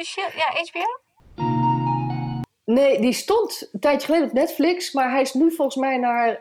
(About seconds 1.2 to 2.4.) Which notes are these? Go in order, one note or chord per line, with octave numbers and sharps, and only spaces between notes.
C3 D#3 A#3 F4 A#5
A#5
G#5
F#5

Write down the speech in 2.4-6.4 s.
Nee, die stond een tijdje geleden op Netflix, maar hij is nu volgens mij naar